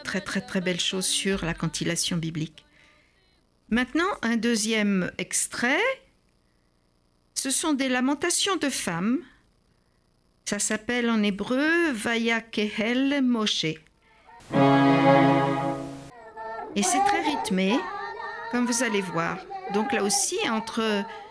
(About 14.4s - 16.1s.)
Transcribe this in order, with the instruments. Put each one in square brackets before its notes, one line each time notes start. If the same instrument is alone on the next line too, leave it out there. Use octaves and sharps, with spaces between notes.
[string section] C#3 E3 C#4 G#4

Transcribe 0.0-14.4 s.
très très très belles choses sur la cantillation biblique. Maintenant, un deuxième extrait. Ce sont des lamentations de femmes. Ça s'appelle en hébreu Vaya Kehel Moshe.